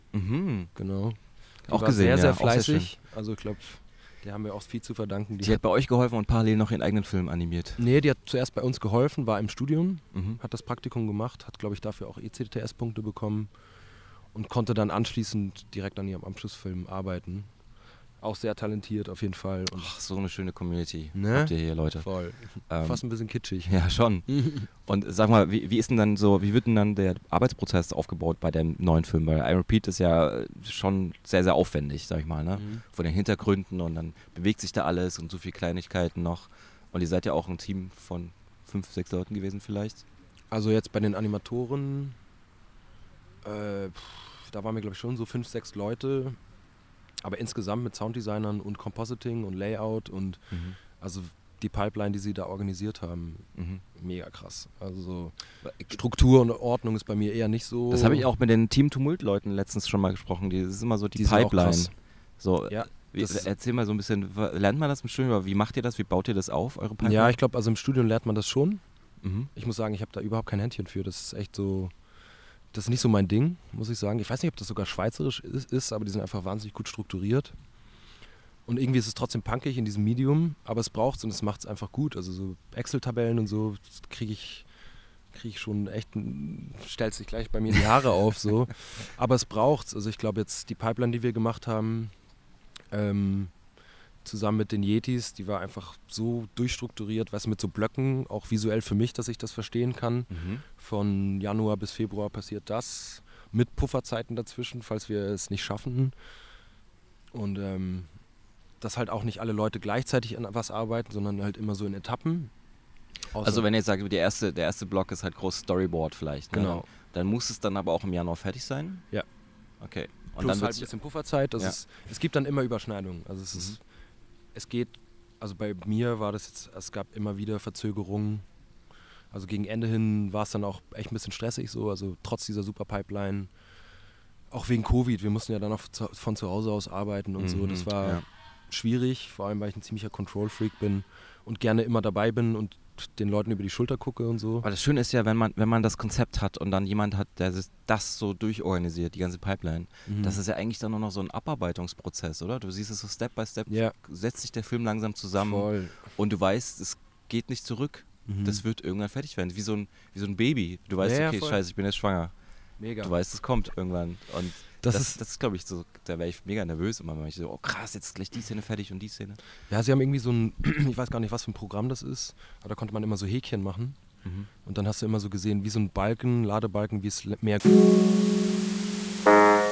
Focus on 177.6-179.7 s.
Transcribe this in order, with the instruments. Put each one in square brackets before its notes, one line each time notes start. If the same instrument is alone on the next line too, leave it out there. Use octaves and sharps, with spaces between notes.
[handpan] F#3 G#3 F#4
[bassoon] G#2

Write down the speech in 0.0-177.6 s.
Mhm. genau. Die Auch gesehen, sehr, ja, sehr sehr fleißig. also ich glaube, der haben wir auch viel zu verdanken. Die hat bei euch geholfen und parallel noch ihren eigenen Film animiert. nee, die hat zuerst bei uns geholfen, war im Studium, Mhm. hat das Praktikum gemacht, hat glaube ich dafür auch ECTS-Punkte bekommen und konnte dann anschließend direkt an ihrem Abschlussfilm arbeiten. Auch sehr talentiert auf jeden Fall. Und Ach, so eine schöne Community Ne? habt ihr hier, Leute. voll. Ähm, Fast ein bisschen kitschig. ja, schon. Und sag mal, wie, wie ist denn dann so, wie wird denn dann der Arbeitsprozess aufgebaut bei dem neuen Film? Weil I Repeat ist ja schon sehr, sehr aufwendig, sag ich mal, ne? Mhm. Von den Hintergründen und dann bewegt sich da alles und so viele Kleinigkeiten noch. Und ihr seid ja auch ein Team von fünf, sechs Leuten gewesen vielleicht. Also jetzt bei den Animatoren, äh, da waren wir glaube ich schon so fünf, sechs Leute. Aber insgesamt mit Sounddesignern und Compositing und Layout und also die Pipeline, die sie da organisiert haben, Mhm. mega krass. Also so Struktur und Ordnung ist bei mir eher nicht so. Das habe ich auch mit den Team Tumult-Leuten letztens schon mal gesprochen. Die, das ist immer so die, Die Pipeline. So, Ja, wie, erzähl mal so ein bisschen, lernt man das im Studium? Wie macht ihr das? Wie baut ihr das auf, eure Pipeline? Ja, ich glaube, also im Studium lernt man das schon. mhm. Ich muss sagen, ich habe da überhaupt kein Händchen für. Das ist echt so. Das ist nicht so mein Ding, muss ich sagen. Ich weiß nicht, ob das sogar schweizerisch ist, ist aber die sind einfach wahnsinnig gut strukturiert. Und irgendwie ist es trotzdem punkig in diesem Medium, aber es braucht es und es macht es einfach gut. Also so Excel-Tabellen und so kriege ich, krieg ich schon echt, stellt sich gleich bei mir die Haare auf. So. Aber es braucht es. Also ich glaube jetzt die Pipeline, die wir gemacht haben, ähm, zusammen mit den Yetis, die war einfach so durchstrukturiert, was mit so Blöcken, auch visuell für mich, dass ich das verstehen kann. Mhm. Von Januar bis Februar passiert das, mit Pufferzeiten dazwischen, falls wir es nicht schaffen. Und ähm, dass halt auch nicht alle Leute gleichzeitig an was arbeiten, sondern halt immer so in Etappen. Außer- Also wenn ihr jetzt sagt, der erste, der erste Block ist halt groß Storyboard vielleicht. Ne? Genau. Dann muss es dann aber auch im Januar fertig sein? Ja. Okay. Und Plus dann halt ein bisschen Pufferzeit. Ja. ist, es gibt dann immer Überschneidungen. Also es, ist, es geht, also bei mir war das jetzt, es gab immer wieder Verzögerungen. Also gegen Ende hin war es dann auch echt ein bisschen stressig so, also trotz dieser super Pipeline. Auch wegen Covid, wir mussten ja dann auch von zu Hause aus arbeiten und so. Das Mhm, war ja. schwierig, vor allem weil ich ein ziemlicher Control-Freak bin und gerne immer dabei bin und den Leuten über die Schulter gucke und so. Aber das Schöne ist ja, wenn man, wenn man das Konzept hat und dann jemand hat, der das- das so durchorganisiert, die ganze Pipeline, Mhm. das ist ja eigentlich dann nur noch so ein Abarbeitungsprozess, oder? Du siehst es so Step by Step, Ja. setzt sich der Film langsam zusammen Voll. und du weißt, es geht nicht zurück. Mhm. Das wird irgendwann fertig werden. Wie so ein, wie so ein Baby. Du weißt, ja, okay, voll. scheiße, ich bin jetzt schwanger. Mega. Du weißt, es kommt irgendwann. Und Das das, ist- das ist, glaube ich, so, da wäre ich mega nervös immer, wenn ich so, oh krass, jetzt ist gleich die Szene fertig und die Szene. Ja, sie haben irgendwie so ein, ich weiß gar nicht, was für ein Programm das ist, aber da konnte man immer so Häkchen machen. Mhm. Und dann hast du immer so gesehen, wie so ein Balken, Ladebalken, wie es mehr